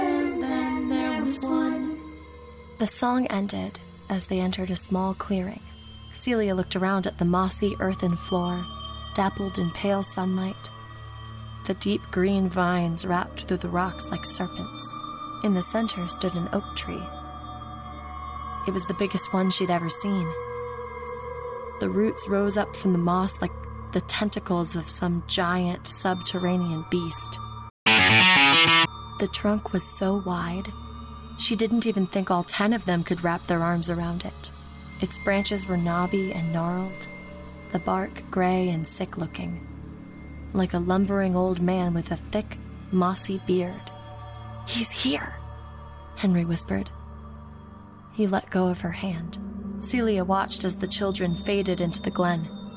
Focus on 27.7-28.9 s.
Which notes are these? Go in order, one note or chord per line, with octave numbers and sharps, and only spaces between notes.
A2
F#2
A2
F#3
C#3
E3
E3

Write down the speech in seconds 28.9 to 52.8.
The trunk was so wide, she didn't even think all ten of them could wrap their arms around it. Its branches were knobby and gnarled, the bark gray and sick looking, like a lumbering old man with a thick, mossy beard. He's here, Henry whispered. He let go of her hand. Celia watched as the children faded into the glen.